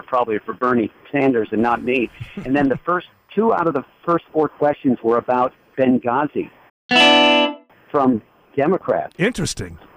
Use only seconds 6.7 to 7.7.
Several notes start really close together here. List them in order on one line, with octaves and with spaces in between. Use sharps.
B3 E4 D4